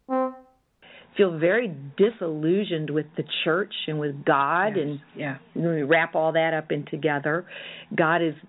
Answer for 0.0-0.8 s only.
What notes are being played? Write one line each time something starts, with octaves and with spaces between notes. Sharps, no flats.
C4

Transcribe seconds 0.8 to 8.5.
feel very disillusioned with the church and with God Yes. and yeah. when we wrap all that up in together, God is